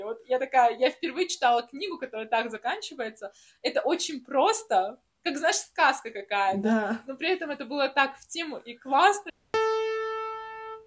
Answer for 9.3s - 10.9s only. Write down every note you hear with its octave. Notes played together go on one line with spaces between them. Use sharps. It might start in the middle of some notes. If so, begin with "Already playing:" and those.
A4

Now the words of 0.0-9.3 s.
Вот я такая, я впервые читала книгу, которая так заканчивается. Это очень просто, как, знаешь, сказка какая-то. Да. Но при этом это было так в тему и классно.